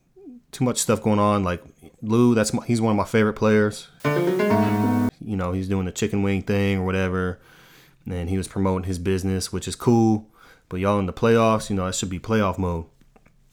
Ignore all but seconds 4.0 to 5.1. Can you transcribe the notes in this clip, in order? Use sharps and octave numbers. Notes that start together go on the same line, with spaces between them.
D3
F3
F#3
G#3
G#2 A3
G#2
B3